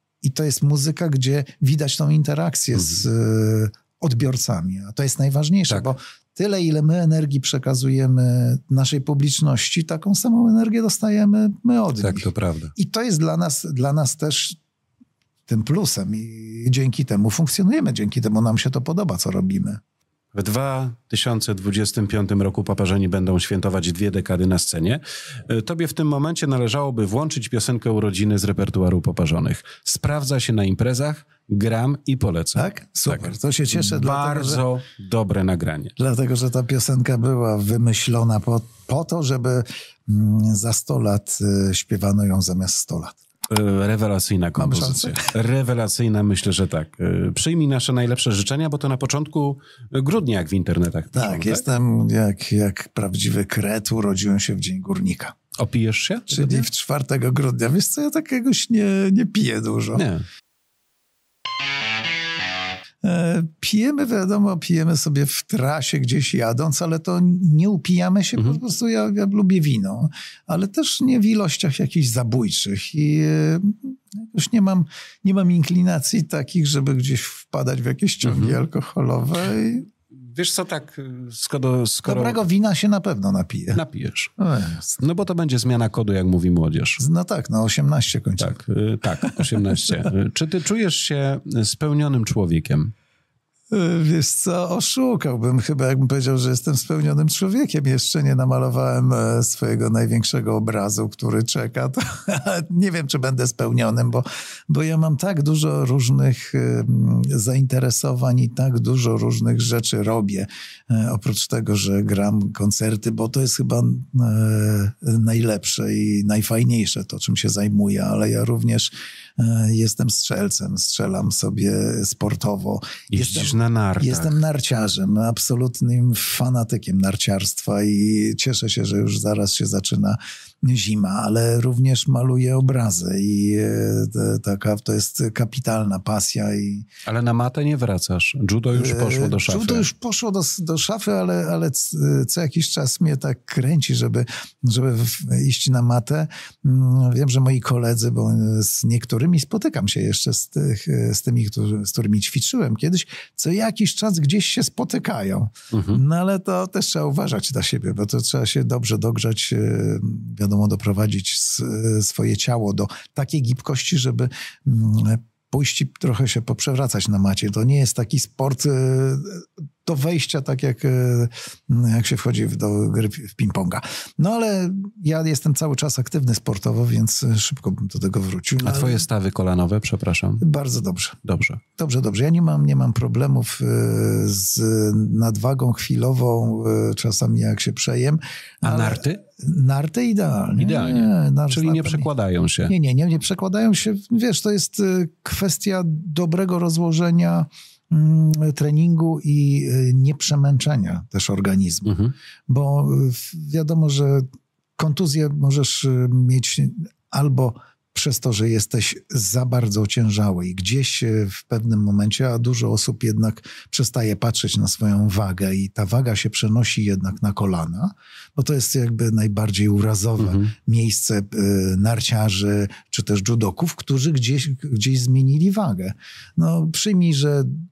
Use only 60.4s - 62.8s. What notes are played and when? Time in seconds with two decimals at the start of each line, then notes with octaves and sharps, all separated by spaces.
61.46 C6
61.60 C#3
61.82 A2
62.04 E3
62.40 F#2